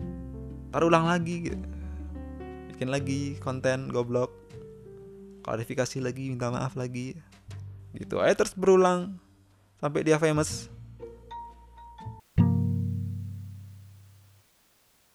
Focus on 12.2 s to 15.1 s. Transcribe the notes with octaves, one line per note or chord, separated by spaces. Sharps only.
G2 C3 F3 A#3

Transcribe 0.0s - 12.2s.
Taruh ulang lagi. Bikin lagi konten goblok. Klarifikasi lagi minta maaf lagi. Gitu aja terus berulang. Sampai dia famous.